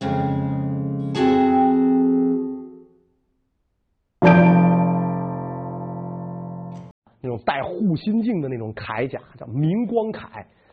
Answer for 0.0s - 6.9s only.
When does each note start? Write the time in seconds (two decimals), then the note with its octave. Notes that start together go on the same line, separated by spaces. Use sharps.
0.01 F2 C#3 G#3
1.15 F2 C4 F#4 G#4 A5
4.22 F1 F3 D5 A5 G6 D7